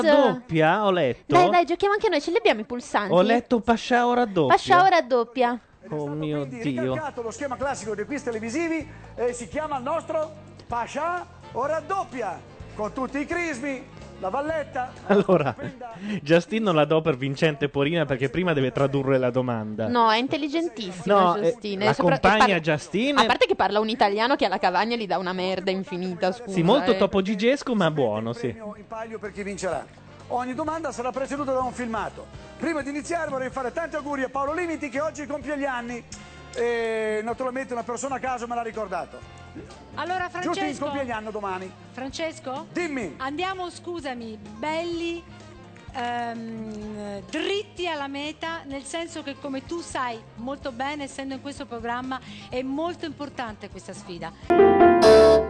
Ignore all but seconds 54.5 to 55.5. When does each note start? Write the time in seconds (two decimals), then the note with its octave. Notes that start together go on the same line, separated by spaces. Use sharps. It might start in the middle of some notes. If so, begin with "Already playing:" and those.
Already playing: E4 F4
54.59 G4
54.80 F4
55.02 D2 D3 A3